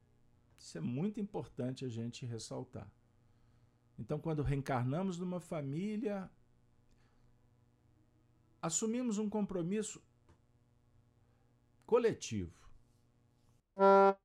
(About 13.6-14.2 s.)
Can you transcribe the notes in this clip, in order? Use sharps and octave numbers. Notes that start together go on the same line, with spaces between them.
G3